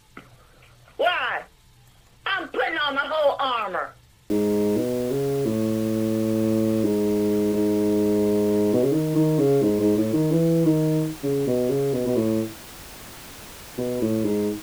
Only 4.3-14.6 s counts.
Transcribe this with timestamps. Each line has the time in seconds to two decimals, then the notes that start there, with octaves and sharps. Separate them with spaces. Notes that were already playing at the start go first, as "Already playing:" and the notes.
Already playing: G#2
4.77 B2
5.11 C#3
5.45 A2
6.84 G#2
7.53 G#2
8.73 B2
8.84 C#3
8.93 D#3
9.15 D#3
9.39 C#3
9.62 G#2
9.80 G#2
9.97 A2
10.14 D#3
10.31 E3
10.66 D#3
11.23 C#3
11.47 B2
11.70 C#3
11.93 B2
12.07 B2
12.16 A2
13.78 B2
14.02 A2
14.25 G#2